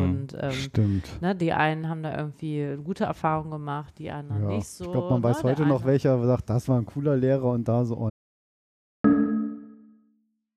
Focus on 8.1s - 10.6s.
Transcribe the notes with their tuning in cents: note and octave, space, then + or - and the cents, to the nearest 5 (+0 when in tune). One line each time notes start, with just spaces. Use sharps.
A3 +0 D4 -35